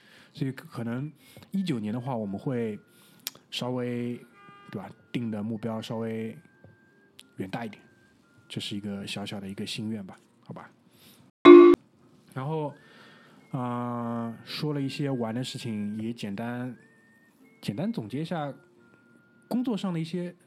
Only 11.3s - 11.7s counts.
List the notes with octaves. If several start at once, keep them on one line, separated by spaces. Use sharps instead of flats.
D4 F4